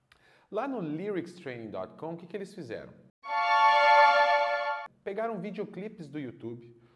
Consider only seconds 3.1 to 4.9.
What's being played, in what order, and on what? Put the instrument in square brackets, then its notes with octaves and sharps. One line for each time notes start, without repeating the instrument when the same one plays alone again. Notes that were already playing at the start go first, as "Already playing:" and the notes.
[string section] D5 F5 A5 C#6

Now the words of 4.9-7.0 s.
Pegaram videoclipes do YouTube,